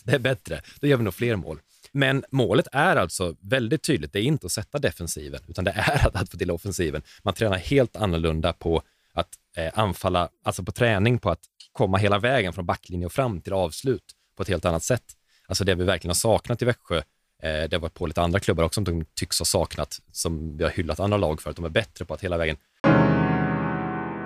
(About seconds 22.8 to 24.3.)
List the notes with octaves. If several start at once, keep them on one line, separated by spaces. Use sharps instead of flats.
E2 C3 D#3 G#3 C#4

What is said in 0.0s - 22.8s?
Det är bättre. Då gör vi nog fler mål. Men målet är alltså väldigt tydligt. Det är inte att sätta defensiven, utan det är att, att få till offensiven. Man tränar helt annorlunda på att eh, anfalla, alltså på träning på att komma hela vägen från backlinje och fram till avslut på ett helt annat sätt. Alltså det vi verkligen har saknat i Växjö eh, det har varit på lite andra klubbar också som de tycks ha saknat, som vi har hyllat andra lag för, att de är bättre på att hela vägen